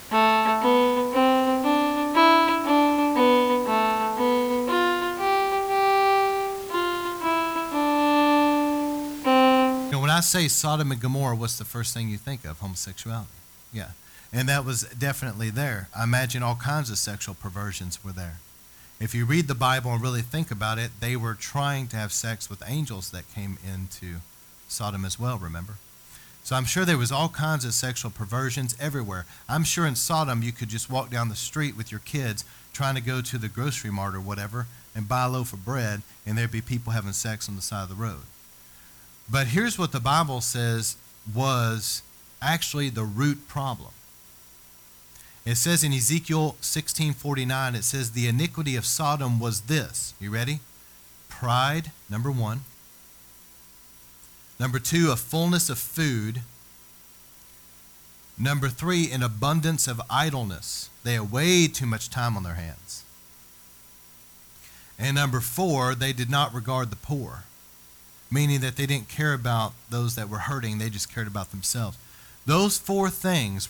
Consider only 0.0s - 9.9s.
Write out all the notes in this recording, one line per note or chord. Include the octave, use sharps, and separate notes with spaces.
A3
B3
C4
D4
E4
D4
B3
A3
B3
F4
G4
G4
F4
E4
D4
C4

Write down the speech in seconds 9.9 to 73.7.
know, when I say Sodom and Gomorrah, what's the first thing you think of? Homosexuality. Yeah. And that was definitely there. I imagine all kinds of sexual perversions were there. If you read the Bible and really think about it, they were trying to have sex with angels that came into Sodom as well, remember? So I'm sure there was all kinds of sexual perversions everywhere. I'm sure in Sodom you could just walk down the street with your kids trying to go to the grocery mart or whatever and buy a loaf of bread, and there'd be people having sex on the side of the road. But here's what the Bible says was actually the root problem. It says in Ezekiel 16:49 it says the iniquity of Sodom was this. You ready? Pride, number 1. Number 2, a fullness of food. Number 3, an abundance of idleness. They had way too much time on their hands. And number 4, they did not regard the poor meaning that they didn't care about those that were hurting, they just cared about themselves. Those four things